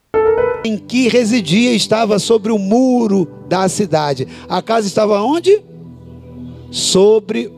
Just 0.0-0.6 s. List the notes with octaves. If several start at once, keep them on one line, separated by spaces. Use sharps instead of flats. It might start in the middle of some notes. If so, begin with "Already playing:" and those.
A4
A#4
B4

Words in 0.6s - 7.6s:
em que residia estava sobre o muro da cidade. A casa estava onde? Sobre